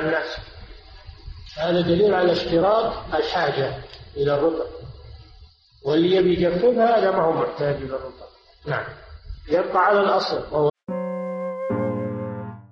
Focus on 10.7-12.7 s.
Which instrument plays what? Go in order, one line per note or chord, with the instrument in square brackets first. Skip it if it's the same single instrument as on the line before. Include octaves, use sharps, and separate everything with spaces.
[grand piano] F#3 [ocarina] C5
[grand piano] G2 A#2 G#3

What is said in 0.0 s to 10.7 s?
الناس. هذا دليل على اشتراط الحاجة إلى الرطب. واللي يبي يجففها هذا ما هو محتاج إلى الرطب نعم. يبقى على الأصل وهو